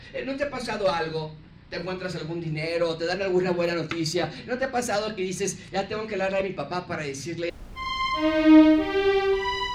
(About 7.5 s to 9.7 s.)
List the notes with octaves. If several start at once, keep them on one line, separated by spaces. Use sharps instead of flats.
C6
D#4
G4
B5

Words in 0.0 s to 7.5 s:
Eh, ¿No te ha pasado algo? te encuentras algún dinero, te dan alguna buena noticia. ¿No te ha pasado que dices, ya tengo que hablarle a mi papá para decirle